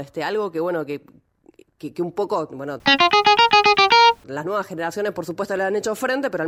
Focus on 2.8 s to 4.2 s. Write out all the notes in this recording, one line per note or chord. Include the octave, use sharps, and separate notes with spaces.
C#4
F4
G#4
G#4
A#4
G#4
G#4
G4
A#4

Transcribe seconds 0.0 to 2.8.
este, algo que bueno, que, que, un poco, bueno,